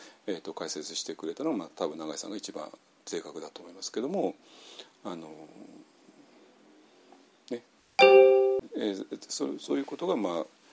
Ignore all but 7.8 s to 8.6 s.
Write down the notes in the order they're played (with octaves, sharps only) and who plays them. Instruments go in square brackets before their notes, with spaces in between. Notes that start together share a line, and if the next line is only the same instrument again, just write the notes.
[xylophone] G4 C5 G5